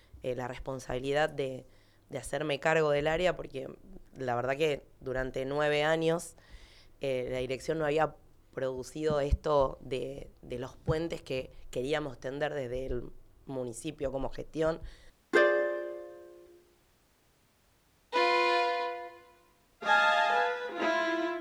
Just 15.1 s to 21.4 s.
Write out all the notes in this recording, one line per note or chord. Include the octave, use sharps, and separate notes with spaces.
F4 G#4 C5 D5
F4 B4
D#5 F5 G#5 A5
B4
E4 F4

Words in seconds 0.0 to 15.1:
eh, la responsabilidad de, de hacerme cargo del área porque la verdad que durante nueve años eh, la dirección no había producido esto de, de los puentes que queríamos tender desde el municipio como gestión